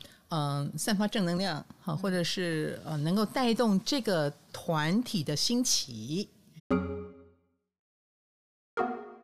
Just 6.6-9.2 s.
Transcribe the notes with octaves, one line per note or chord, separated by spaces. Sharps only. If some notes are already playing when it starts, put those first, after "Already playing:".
F2 F#3 G#4 C#6 F6 D7
A#3 B3 F#4 G#4 A#4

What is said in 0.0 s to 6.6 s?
嗯、呃、散发正能量，好，或者是呃能够带动这个团体的兴起，